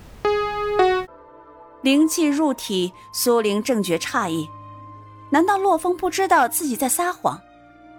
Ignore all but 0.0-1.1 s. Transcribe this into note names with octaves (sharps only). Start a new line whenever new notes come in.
G#4
F#4